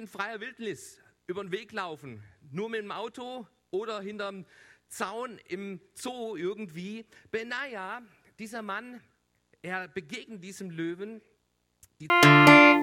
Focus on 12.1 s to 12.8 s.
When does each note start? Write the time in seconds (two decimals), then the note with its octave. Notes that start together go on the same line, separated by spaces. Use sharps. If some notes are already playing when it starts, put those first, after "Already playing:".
Already playing: F4
12.23 D3
12.47 D4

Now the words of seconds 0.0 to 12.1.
in freier Wildnis über den Weg laufen, nur mit dem Auto oder hinterm Zaun im Zoo irgendwie. Benaja, dieser Mann, er begegnet diesem Löwen, die